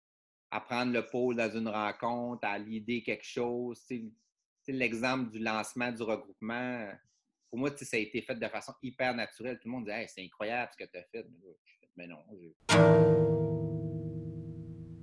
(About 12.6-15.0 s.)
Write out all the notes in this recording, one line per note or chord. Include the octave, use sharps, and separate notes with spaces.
E2 A2 D#3 A#3 A#4